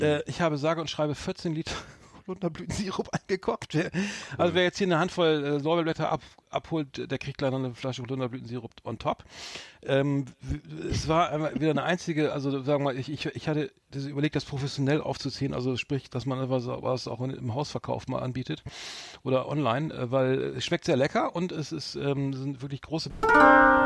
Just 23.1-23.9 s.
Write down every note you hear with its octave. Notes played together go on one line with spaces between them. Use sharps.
A4
A#4
D4
C4